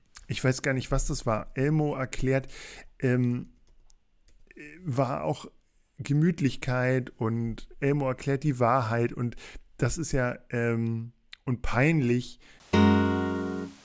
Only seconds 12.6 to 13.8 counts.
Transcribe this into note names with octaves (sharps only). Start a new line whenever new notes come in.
F#2 G#3 F#4 A#4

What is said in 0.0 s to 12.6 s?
ich weiß gar nicht, was das war. Elmo erklärt, ähm, war auch Gemütlichkeit und Elmo erklärt die Wahrheit und das ist ja ähm, und peinlich,